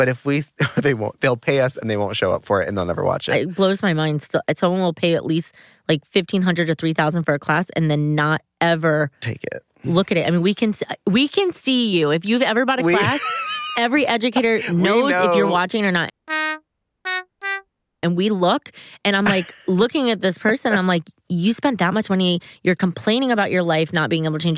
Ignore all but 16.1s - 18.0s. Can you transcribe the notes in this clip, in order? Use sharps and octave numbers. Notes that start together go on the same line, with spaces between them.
D#4
F#4
G4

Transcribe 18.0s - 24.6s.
And we look, and I'm like looking at this person. I'm like, you spent that much money. You're complaining about your life not being able to change.